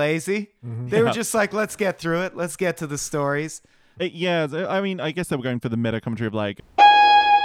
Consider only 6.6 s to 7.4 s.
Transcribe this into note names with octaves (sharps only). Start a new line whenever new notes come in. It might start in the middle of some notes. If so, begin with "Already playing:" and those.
G#5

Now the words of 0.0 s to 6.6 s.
lazy. They were just like, let's get through it. Let's get to the stories. Uh, yeah, I mean, I guess they were going for the meta commentary of like,